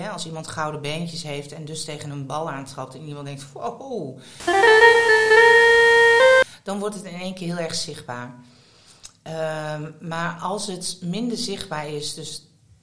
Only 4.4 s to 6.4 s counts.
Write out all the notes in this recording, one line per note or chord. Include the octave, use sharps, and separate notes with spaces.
F4
G4
A#4
A4
A#4
A#4
A4
A4
A#4
C5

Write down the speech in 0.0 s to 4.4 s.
Hè? Als iemand gouden beentjes heeft en dus tegen een bal aantrapt en iemand denkt, wow,